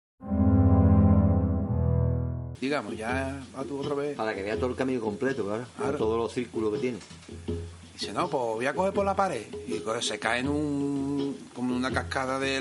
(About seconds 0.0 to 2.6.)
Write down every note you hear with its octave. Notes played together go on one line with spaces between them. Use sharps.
E2 G2 G3 G#3 C4
E2 B2